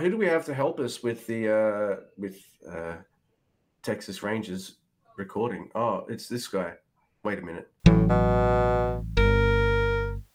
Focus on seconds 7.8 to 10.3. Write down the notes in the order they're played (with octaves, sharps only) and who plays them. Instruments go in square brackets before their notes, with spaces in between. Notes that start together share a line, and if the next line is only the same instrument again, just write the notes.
[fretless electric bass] A1 E3 F#3 [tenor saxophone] A2
[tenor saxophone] B2
[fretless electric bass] G1 [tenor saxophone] A#4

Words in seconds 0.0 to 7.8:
who do we have to help us with the uh, with uh, Texas Rangers recording? Oh, it's this guy. Wait a minute,